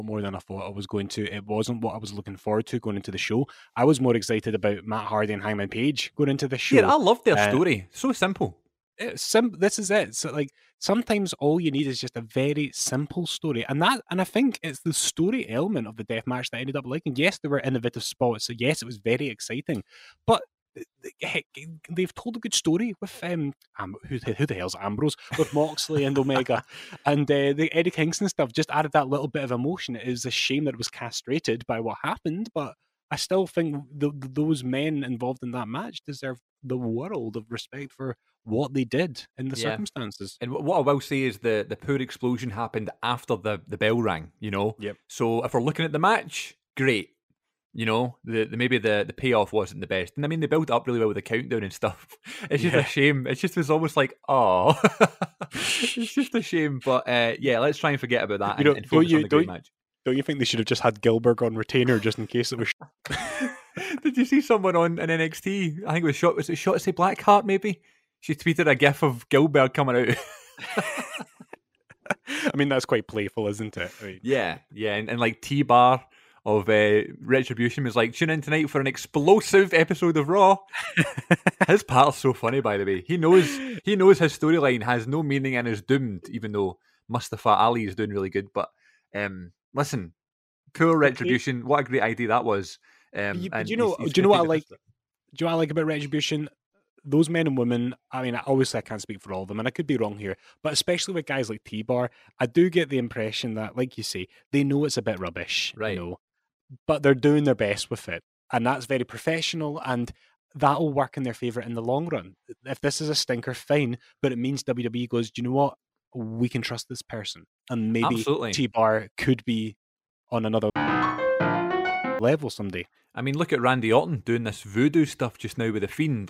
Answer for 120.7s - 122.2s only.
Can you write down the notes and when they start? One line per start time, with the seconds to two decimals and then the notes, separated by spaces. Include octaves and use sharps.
120.76 D2
120.87 B1
121.02 C#6
121.18 C5
121.40 A#1
121.54 F4
121.70 F#4
121.85 F#5
122.04 C4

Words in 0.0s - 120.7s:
more than I thought I was going to. It wasn't what I was looking forward to going into the show. I was more excited about Matt Hardy and Hangman Page going into the show. yeah, I love their uh, story. So simple. It's sim- this is it. So like sometimes all you need is just a very simple story, and that and I think it's the story element of the death match that I ended up liking. Yes, there were innovative spots. So yes, it was very exciting, but heck, they've told a good story with um, Am- who, the- who the hell's Ambrose with Moxley and Omega, and uh, the Eddie Kingston stuff just added that little bit of emotion. It is a shame that it was castrated by what happened, but I still think th those men involved in that match deserve the world of respect for what they did in the Yeah. circumstances. And what I will say is the the poor explosion happened after the the bell rang. You know. Yep. So if we're looking at the match, great. You know, the, the maybe the, the payoff wasn't the best, and I mean they built up really well with the countdown and stuff. It's just Yeah. a shame. It's just was almost like, oh, it's just a shame. But uh, yeah, let's try and forget about that You and, know, and don't you- don't- match. Don't you think they should have just had Gilbert on retainer just in case it was? Did you see someone on an NXT? I think it was shot. Was it Shotzi Blackheart? Maybe she tweeted a gif of Gilbert coming out. I mean, that's quite playful, isn't it? I mean, yeah, yeah, and, and like T Bar of uh, Retribution was like, tune in tonight for an explosive episode of Raw. his part's so funny, by the way. He knows he knows his storyline has no meaning and is doomed, even though Mustafa Ali is doing really good. But um, listen, poor Retribution. What a great idea that was. Um, You- and you know- he's- he's do you know what I like? do you know what I like about Retribution? Those men and women, I mean, obviously I can't speak for all of them, and I could be wrong here, but especially with guys like T Bar, I do get the impression that, like you say, they know it's a bit rubbish, Right. You know, but they're doing their best with it, and that's very professional, and that'll work in their favor in the long run. If this is a stinker, fine, but it means WWE goes, do you know what? We can trust this person, and maybe. T Bar could be on another